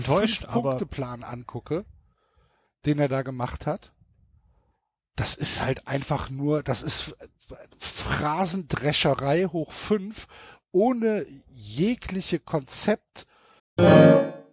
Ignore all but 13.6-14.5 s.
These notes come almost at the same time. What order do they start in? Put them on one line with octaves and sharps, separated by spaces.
F3 G3 D#3 C#4 A#3